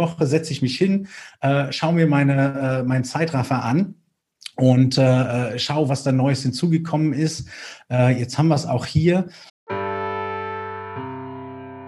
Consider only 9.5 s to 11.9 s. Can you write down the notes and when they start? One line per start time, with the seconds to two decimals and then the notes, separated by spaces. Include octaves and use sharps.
9.69 G2 G3 A4
10.96 C3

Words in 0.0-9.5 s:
Woche setze ich mich hin, äh, schaue mir meine, äh, meinen Zeitraffer an und äh, schau, was da Neues hinzugekommen ist. Äh, jetzt haben wir es auch hier